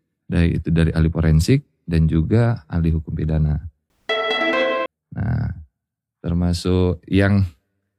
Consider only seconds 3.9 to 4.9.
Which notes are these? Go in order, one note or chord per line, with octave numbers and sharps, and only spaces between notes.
A4 E5
E5
E4
C5